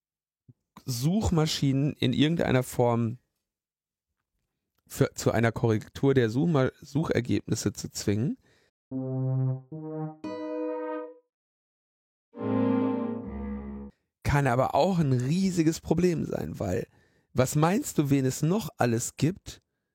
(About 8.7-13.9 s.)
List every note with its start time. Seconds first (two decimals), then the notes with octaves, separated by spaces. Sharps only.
8.91 C3
9.72 D#3
10.24 D#4 B4
12.38 A2 G#3 A#3 C4 D4
13.24 C#2